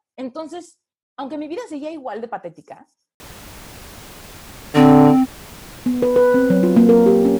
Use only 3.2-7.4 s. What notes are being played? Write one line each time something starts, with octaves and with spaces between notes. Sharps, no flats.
D3 C4
B3
B4
B4
C4
F#3
F4
A#3
A#4
G4
C#4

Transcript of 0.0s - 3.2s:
Entonces, aunque mi vida seguía igual de patética,